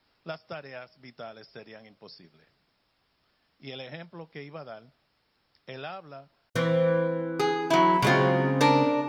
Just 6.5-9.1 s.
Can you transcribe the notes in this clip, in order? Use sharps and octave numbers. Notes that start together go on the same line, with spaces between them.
E3 C4
G#4
F#3 E4
C#3 F#3 G#3 C4 F4
D4 A#4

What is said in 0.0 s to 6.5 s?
las tareas vitales serían imposibles. Y el ejemplo que iba a dar, el habla